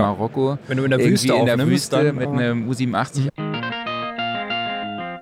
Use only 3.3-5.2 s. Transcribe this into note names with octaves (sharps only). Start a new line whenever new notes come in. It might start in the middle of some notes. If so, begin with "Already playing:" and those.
D#3 G#3
A#2 A#4
C5
A#3 A#4
A#2 D#5
A#3
A#2 F5
G#3 C4
A#2 F5
G#3 C4
G#2
F3 C4